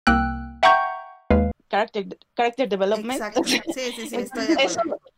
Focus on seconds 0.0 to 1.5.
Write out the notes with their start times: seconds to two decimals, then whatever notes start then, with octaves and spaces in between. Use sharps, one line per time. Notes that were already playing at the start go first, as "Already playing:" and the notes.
0.07 C2 A#3 G5 E6 F#6
0.63 E5 F#5 G5 A#5 C#6 G6
1.31 D#2 G#3 B4 F5